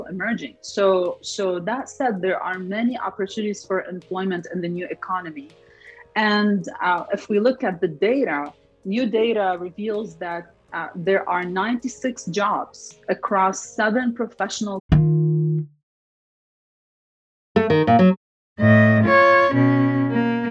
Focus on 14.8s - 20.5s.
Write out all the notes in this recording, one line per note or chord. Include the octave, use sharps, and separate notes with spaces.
D#3 F4
A3
D#3
A#2
F#3
A2 D#5
F4 C#5
B2 C#4
A#3